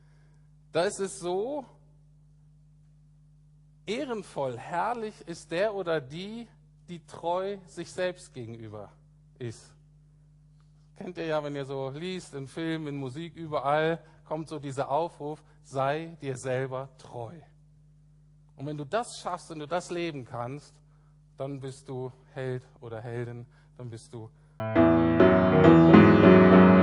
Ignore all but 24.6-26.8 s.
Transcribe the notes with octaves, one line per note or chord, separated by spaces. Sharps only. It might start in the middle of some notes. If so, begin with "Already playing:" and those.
Already playing: A2
E2 E3
F#2 F#3
D#3
E2 E3
F#3
G#2 G#3
F#2 F#3
F#2 F#3